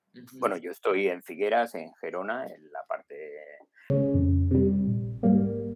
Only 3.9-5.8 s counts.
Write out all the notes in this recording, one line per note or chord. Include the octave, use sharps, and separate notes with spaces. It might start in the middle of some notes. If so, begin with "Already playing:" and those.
Already playing: C#3 G#3 C#4
F2
C3 G3
A#1
G#2 G3 A#3